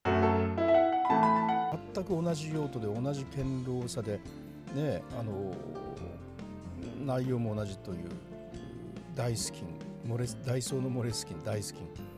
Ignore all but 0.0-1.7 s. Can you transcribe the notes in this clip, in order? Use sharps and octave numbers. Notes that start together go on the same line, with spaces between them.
F#2 F#3 A3 F#4
A4
E4
E5
F#5
F#5
B5
A2 E3 A3 A5
B5
A5
F#5